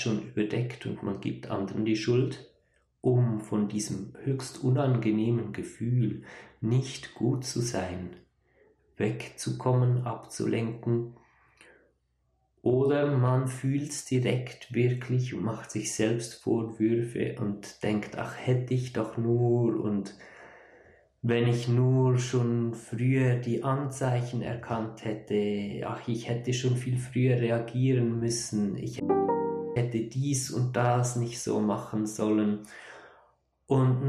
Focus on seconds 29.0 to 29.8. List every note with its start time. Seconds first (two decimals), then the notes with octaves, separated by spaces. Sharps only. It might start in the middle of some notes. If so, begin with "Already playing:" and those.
Already playing: G2 E3 B3 D4
29.09 G4 G5
29.28 A#4 A#5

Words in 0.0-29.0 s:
schon überdeckt und man gibt anderen die Schuld, um von diesem höchst unangenehmen Gefühl, nicht gut zu sein, wegzukommen, abzulenken. Oder man fühlt es direkt wirklich und macht sich selbst Vorwürfe und denkt, ach hätte ich doch nur und wenn ich nur schon früher die Anzeichen erkannt hätte, ach, ich hätte schon viel früher reagieren müssen, ich